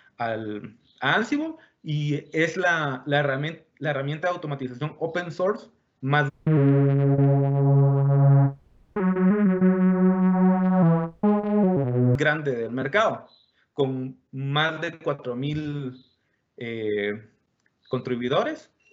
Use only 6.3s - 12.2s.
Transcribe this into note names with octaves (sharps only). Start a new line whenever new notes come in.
D#3
C#3
C#3
G#3
F#3
F#3
G#3
F#3
F#3
E3
G#3
G#3
F#3
C#3
B2